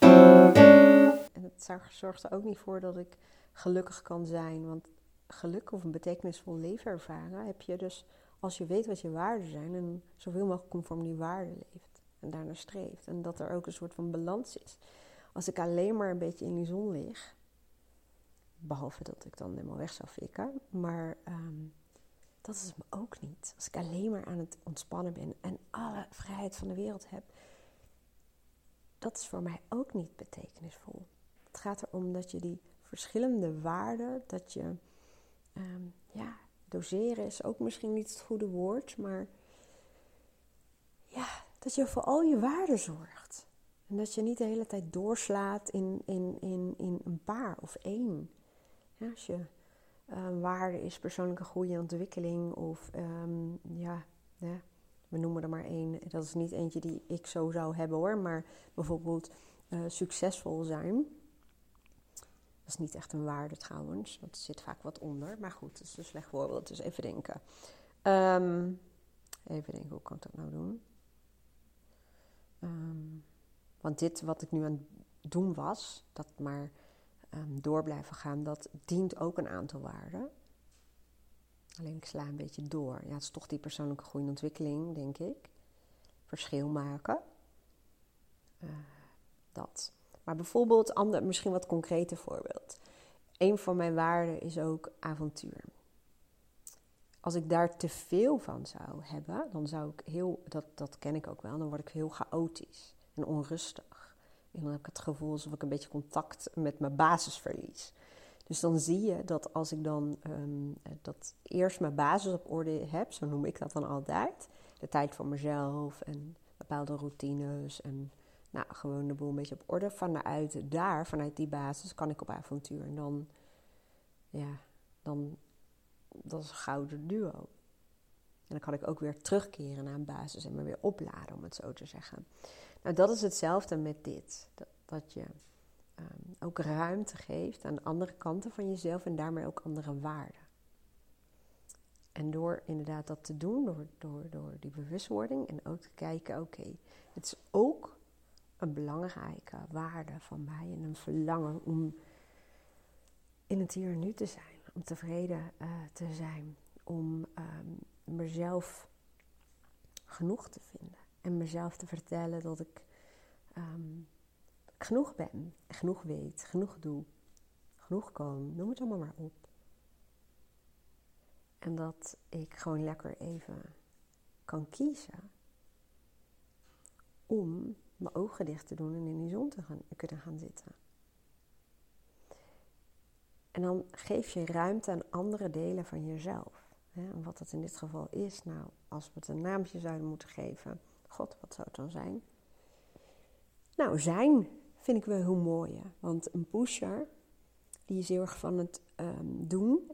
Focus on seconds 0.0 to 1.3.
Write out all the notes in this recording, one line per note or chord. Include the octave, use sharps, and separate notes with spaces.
F3 F#3 C4 E4
G#3 C#4 D4